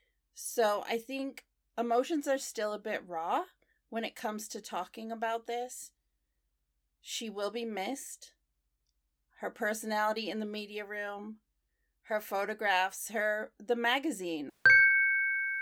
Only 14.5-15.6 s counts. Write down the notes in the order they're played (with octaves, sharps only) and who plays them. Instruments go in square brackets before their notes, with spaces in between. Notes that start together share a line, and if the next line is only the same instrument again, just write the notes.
[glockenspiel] G6 C#7